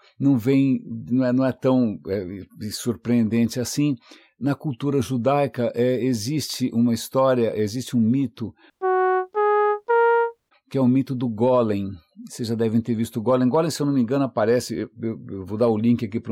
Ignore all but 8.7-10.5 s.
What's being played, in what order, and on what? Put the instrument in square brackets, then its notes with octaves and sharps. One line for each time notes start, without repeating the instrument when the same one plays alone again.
[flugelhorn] F#4
G#4
A#4